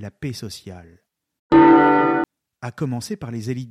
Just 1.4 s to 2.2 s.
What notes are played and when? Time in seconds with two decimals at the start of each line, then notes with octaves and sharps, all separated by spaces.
1.52 D3 G3 B3 E4 B4